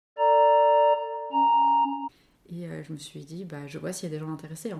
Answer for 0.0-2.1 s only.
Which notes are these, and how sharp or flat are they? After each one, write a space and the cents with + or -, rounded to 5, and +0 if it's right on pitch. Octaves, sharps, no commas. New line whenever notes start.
A4 +30 D5 +0 A#5 +0
C#4 +0 A#5 +0